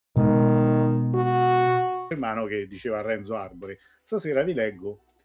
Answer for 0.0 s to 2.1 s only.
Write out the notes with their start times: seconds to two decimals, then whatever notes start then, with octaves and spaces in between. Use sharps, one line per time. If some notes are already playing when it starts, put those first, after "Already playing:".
0.17 B2 D#3 G#3
1.15 F#4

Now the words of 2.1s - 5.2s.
in mano che diceva a Renzo Arbore, stasera vi leggo